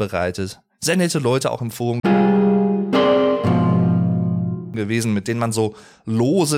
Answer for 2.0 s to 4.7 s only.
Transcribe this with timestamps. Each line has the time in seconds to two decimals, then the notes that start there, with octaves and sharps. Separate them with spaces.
2.05 G3 G#3 F4 G#4
2.93 C4 G#4 A#4 D5 F#5 C6
3.44 G#2 B2 E3 F3